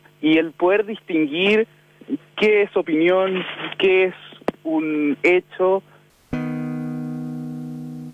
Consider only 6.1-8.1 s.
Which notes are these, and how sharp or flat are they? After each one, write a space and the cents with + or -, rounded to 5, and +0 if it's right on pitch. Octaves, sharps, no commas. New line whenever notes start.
D#3 -5 B3 +0